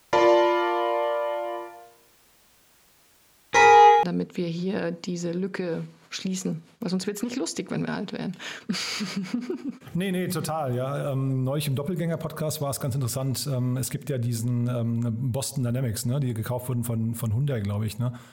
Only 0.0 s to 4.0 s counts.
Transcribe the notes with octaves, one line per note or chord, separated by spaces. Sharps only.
F4 A#4 D5 F5 A5 B5
G#4 A#4 B5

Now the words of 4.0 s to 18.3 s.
damit wir hier diese Lücke schließen. Weil sonst wird es nicht lustig, wenn wir alt werden. nee, nee, total. Ja. Ähm, neulich im Doppelgänger-Podcast war es ganz interessant. Ähm, es gibt ja diesen ähm, Boston Dynamics, ne, die gekauft wurden von, von Hyundai, glaube ich. Ne?